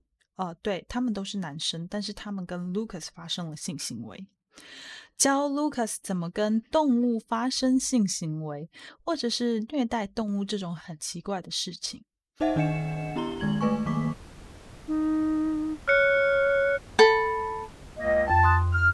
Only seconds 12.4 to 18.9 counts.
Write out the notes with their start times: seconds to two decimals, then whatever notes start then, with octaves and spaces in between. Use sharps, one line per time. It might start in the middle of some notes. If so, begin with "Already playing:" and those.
12.41 D#4 C5 D#5 E5 F#5
12.56 D#3 D4 D#5 F#5 C#7 E7
13.16 B3 E4 G4 A#5 C6 G7
13.40 D#3 G#3 G#6 F#7
13.61 G#3 A3 B4 G#5 C#6
13.86 D#3 F#3 A#3 C#6 D6 B6
14.87 D#4
15.88 C#5 F6 F#6 C#7
16.99 A4 B5
17.97 C#2 A#3 D#5
18.28 F2 G5 A5
18.43 C6 D#6 F#6
18.73 F6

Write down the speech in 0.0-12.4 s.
哦，对，他们都是男生，但是他们跟 Lucas 发生了性行为，教 Lucas 怎么跟动物发生性行为，或者是虐待动物这种很奇怪的事情。